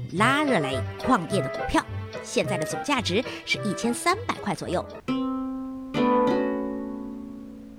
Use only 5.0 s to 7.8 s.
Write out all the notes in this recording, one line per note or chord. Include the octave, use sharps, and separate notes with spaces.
C4
A3 B3 D4
C#4 F#4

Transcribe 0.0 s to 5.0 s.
拉热雷矿业的股票，现在的总价值是一千三百块左右。